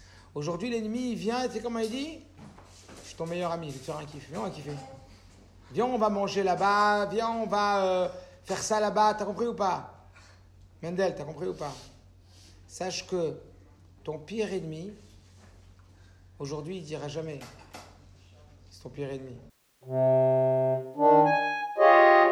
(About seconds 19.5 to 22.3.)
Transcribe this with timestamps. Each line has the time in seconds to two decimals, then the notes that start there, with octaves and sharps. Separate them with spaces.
19.83 C3
20.96 D#3 D4
21.25 G#5
21.78 F4 G4 G#4 C#5 D#5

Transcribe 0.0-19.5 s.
Aujourd'hui l'ennemi il vient tu sais comment il dit Je suis ton meilleur ami, je vais te faire un kiff. Viens on va. Viens on va manger là-bas, viens on va euh, faire ça là-bas, t'as compris ou pas? Mendel, t'as compris ou pas? Sache que ton pire ennemi, aujourd'hui, il dira jamais c'est ton pire ennemi.